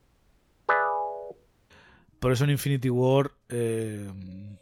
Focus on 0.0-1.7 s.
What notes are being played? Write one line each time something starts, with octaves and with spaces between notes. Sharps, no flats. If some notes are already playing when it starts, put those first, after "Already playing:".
G#4 B4 D5 E5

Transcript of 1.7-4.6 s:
Por eso en Infinity War eh,